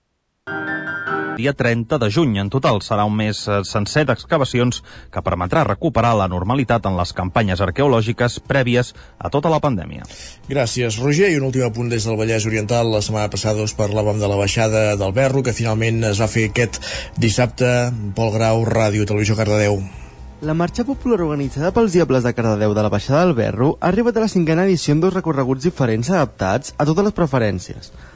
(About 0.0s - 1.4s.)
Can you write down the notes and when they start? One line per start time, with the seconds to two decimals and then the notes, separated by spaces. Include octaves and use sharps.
0.47 C3 D#3 G3 F6 G6
0.67 G6 A6
0.87 F6 G6
1.06 C3 D#3 G3 E6 F#6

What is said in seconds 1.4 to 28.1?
dia 30 de juny. En total serà un mes eh, sencer d'excavacions que permetrà recuperar la normalitat en les campanyes arqueològiques prèvies a tota la pandèmia. Gràcies, Roger. I un últim apunt des del Vallès Oriental. La setmana passada us parlàvem de la baixada del Berro, que finalment es va fer aquest dissabte. Pol Grau, Ràdio Televisió Cardedeu. La marxa popular organitzada pels Diables de Cardedeu de la Baixada del Berro ha arribat a la cinquena edició amb dos recorreguts diferents adaptats a totes les preferències.